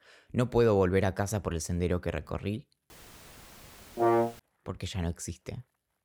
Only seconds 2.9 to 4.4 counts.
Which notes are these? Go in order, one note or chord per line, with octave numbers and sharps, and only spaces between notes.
A#2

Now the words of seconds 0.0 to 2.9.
No puedo volver a casa por el sendero que recorrí,